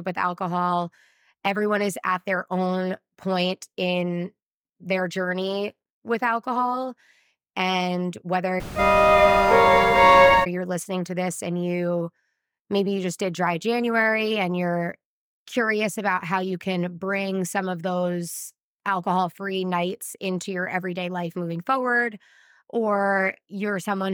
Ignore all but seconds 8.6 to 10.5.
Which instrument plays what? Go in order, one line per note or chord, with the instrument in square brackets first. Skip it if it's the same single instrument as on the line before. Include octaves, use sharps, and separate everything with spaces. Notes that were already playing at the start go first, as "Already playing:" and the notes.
[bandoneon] G3 F5 [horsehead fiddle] D#5
[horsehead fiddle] A#4 C#5
C#5 A#5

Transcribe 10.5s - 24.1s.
you're listening to this and you maybe you just did dry January and you're curious about how you can bring some of those alcohol free nights into your everyday life moving forward, or you're someone